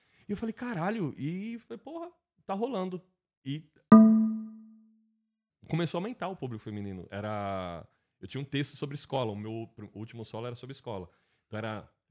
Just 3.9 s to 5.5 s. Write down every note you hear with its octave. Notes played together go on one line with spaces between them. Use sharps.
A3